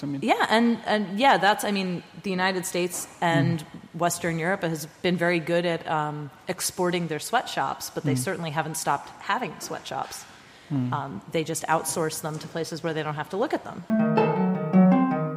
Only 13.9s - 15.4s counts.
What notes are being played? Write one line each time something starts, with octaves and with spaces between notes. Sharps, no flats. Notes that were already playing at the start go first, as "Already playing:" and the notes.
Already playing: A3
D#3
D#3 A4 A5
F#3
D#3
F#3
C4
D#3